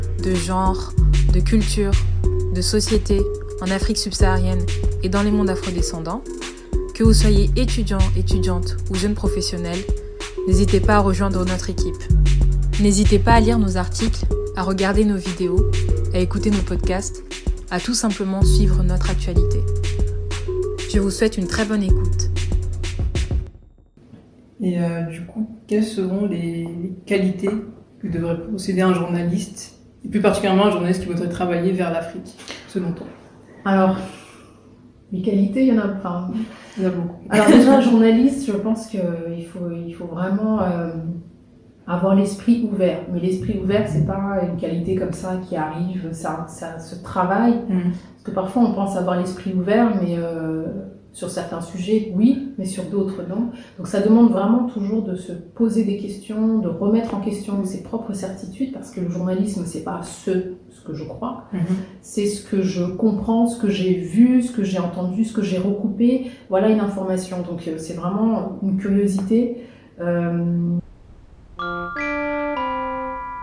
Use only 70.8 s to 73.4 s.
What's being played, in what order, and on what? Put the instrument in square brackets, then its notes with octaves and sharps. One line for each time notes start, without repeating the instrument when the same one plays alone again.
[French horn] F3 [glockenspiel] D6 F6
[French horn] D4 [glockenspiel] G#6 B6 D7
[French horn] C4 [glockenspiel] B5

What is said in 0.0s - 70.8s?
de genre, de culture, de société en Afrique subsaharienne et dans les mondes afrodescendants, que vous soyez étudiant, étudiante ou jeune professionnel, n'hésitez pas à rejoindre notre équipe. N'hésitez pas à lire nos articles, à regarder nos vidéos, à écouter nos podcasts, à tout simplement suivre notre actualité. Je vous souhaite une très bonne écoute. Et euh, du coup, quelles seront les, les qualités que devrait posséder un journaliste, et plus particulièrement un journaliste qui voudrait travailler vers l'Afrique, selon toi? Alors, les qualités, il y en a pas. Il y en a beaucoup. Alors déjà, journaliste, je pense qu'il faut, il faut vraiment euh, avoir l'esprit ouvert. Mais l'esprit ouvert, c'est pas une qualité comme ça qui arrive, ça, ça se travaille. Mm. Parce que parfois, on pense avoir l'esprit ouvert, mais euh, sur certains sujets, oui, mais sur d'autres, non. Donc ça demande vraiment toujours de se poser des questions, de remettre en question ses propres certitudes, parce que le journalisme, c'est pas ce, ce que je crois, Mhm. c'est ce que je comprends, ce que j'ai vu, ce que j'ai entendu, ce que j'ai recoupé. Voilà une information. Donc euh, c'est vraiment une curiosité. Euh,